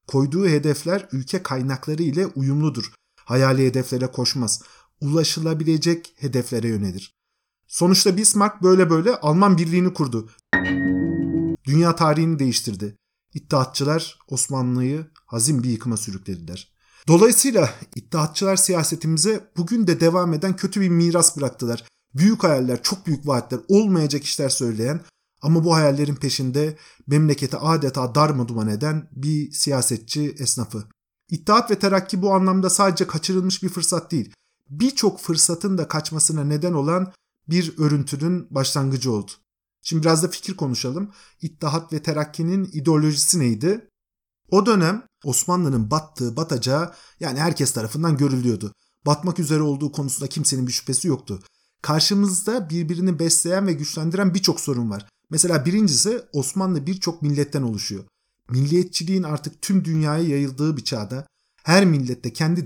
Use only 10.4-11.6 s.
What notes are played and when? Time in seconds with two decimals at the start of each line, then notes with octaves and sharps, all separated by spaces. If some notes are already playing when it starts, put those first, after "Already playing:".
10.53 F#2 A#6
10.69 C#3
10.85 F#2
11.01 E3
11.17 C#3
11.33 E3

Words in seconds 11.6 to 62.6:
Dünya tarihini değiştirdi. İttihatçılar Osmanlı'yı hazin bir yıkıma sürüklediler. Dolayısıyla İttihatçılar siyasetimize bugün de devam eden kötü bir miras bıraktılar. Büyük hayaller, çok büyük vaatler, olmayacak işler söyleyen ama bu hayallerin peşinde memleketi adeta darmaduman eden bir siyasetçi esnafı. İttihat ve terakki bu anlamda sadece kaçırılmış bir fırsat değil. Birçok fırsatın da kaçmasına neden olan bir örüntünün başlangıcı oldu. Şimdi biraz da fikir konuşalım. İttihat ve Terakki'nin ideolojisi neydi? O dönem Osmanlı'nın battığı, batacağı yani herkes tarafından görülüyordu. Batmak üzere olduğu konusunda kimsenin bir şüphesi yoktu. Karşımızda birbirini besleyen ve güçlendiren birçok sorun var. Mesela birincisi Osmanlı birçok milletten oluşuyor. Milliyetçiliğin artık tüm dünyaya yayıldığı bir çağda her millette kendi